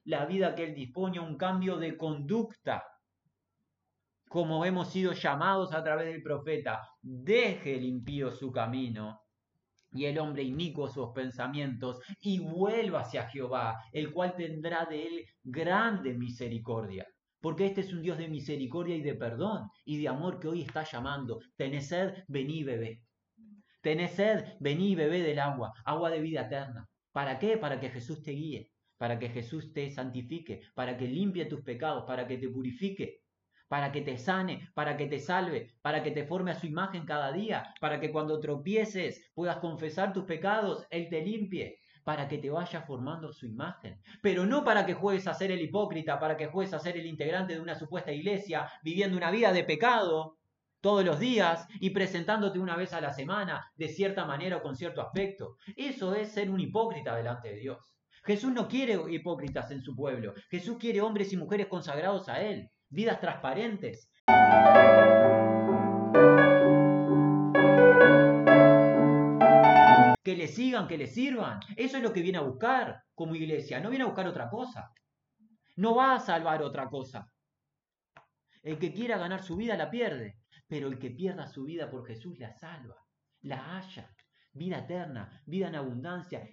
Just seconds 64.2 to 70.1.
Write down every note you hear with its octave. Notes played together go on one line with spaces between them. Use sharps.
A2 G3 F#5 A5
E5 G5
D5
A2 G3 C#5 E5
C#5 E5
A2 G3
A2 G3
D3 G3 B4 D5
C#5
D3 G3
D3 G3
D3 G3 C#5
B4
B4
D3 A3 C#5
D3 A3 C#5 E5
D3 A3
D3 A3 E5 G5
F#5 A5
F#5 A5
B2 A3 F#5 A5